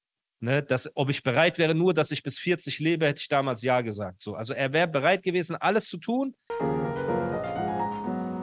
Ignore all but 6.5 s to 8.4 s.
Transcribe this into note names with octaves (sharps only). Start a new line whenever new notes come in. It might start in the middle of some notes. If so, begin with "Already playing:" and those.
Already playing: A#4
D#2 C#3 F3 A#3 G#4
F#1 A#4
B4
F#2 F3 A#3 A#4
A#4
A#1 D#5
F5
G#2 F3 F#5
G#5
G#2 A#5
F#3 B3